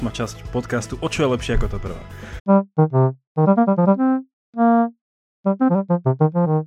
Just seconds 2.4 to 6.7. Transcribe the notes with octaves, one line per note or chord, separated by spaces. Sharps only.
G3
D#3
C3
D#3
G3
A#3
G3
F3
G3
C4
A#3
G3
C4
F3
G3
F3
C3
D#3
F3
D#3